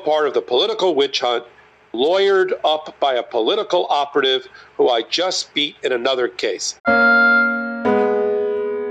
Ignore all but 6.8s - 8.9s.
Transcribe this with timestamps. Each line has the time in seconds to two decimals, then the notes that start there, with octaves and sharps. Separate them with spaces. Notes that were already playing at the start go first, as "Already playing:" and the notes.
6.87 A#3 C#4 F5
7.85 G#3 B3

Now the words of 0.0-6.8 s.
part of the political witch hunt lawyered up by a political operative who I just beat in another case.